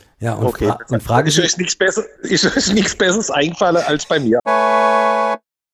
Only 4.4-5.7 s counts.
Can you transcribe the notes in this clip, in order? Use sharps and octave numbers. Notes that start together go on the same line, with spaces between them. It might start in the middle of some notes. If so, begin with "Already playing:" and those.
A3 B4 C#5 G#5